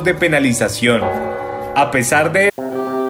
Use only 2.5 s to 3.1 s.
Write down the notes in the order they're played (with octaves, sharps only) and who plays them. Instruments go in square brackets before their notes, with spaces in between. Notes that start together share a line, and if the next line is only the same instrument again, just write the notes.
[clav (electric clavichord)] C3
[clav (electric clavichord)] C3 [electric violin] G4
[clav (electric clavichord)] C3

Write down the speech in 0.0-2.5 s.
de penalización. A pesar de